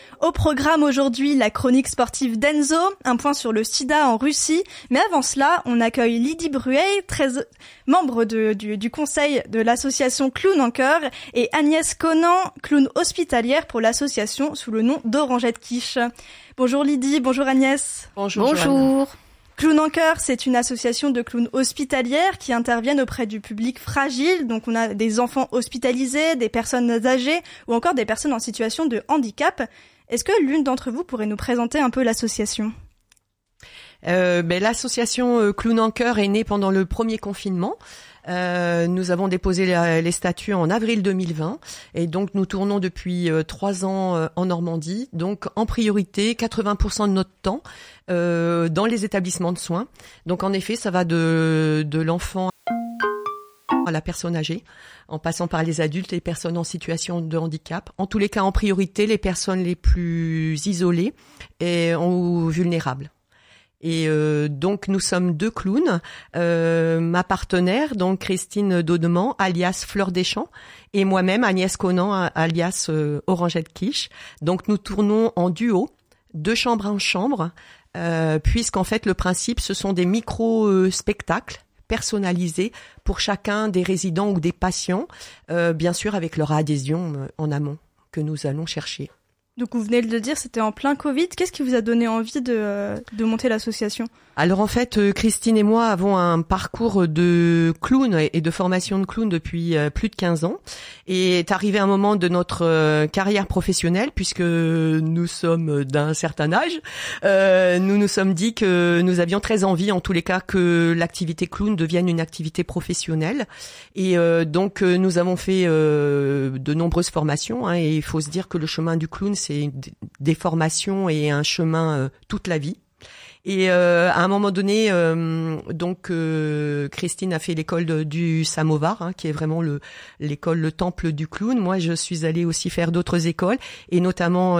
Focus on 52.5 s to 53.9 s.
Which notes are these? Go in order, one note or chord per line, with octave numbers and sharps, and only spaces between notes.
A#3 F5
G#4 C6 F#6 G6
D6
C4 E4 A5 A#5 C#6